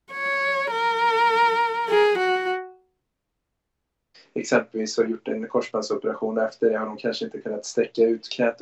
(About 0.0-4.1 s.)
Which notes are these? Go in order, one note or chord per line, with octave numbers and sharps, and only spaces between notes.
C#5
A#4
G#4
F#4